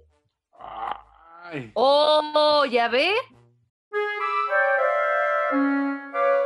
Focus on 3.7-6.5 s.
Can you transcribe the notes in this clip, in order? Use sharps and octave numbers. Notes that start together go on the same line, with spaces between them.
G#4
B5 D6 E6
C#5 D5 G5
C5 D5 E5 F5
C#4
B4 C#5 F5 D6